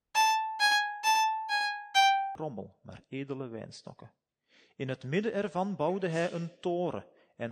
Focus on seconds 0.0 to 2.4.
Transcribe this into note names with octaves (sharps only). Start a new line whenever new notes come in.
A5
G#5
A5
G#5
G5